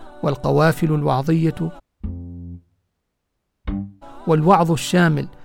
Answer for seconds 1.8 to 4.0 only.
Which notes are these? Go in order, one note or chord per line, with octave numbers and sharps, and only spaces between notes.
F2
G2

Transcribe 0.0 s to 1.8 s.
والقوافل الوعظية